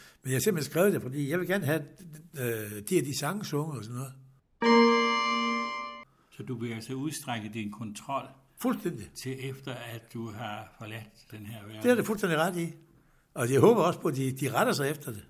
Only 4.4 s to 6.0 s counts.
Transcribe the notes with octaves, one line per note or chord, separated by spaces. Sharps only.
A#3 D5 C6